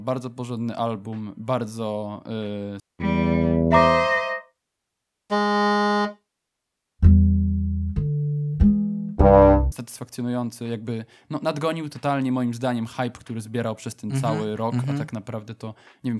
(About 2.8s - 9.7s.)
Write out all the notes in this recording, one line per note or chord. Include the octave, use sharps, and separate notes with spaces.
E2 G3
C5 D#5 E5 A#5 D6
G#3
E2 G3
D3
E3 G#3
C2 G2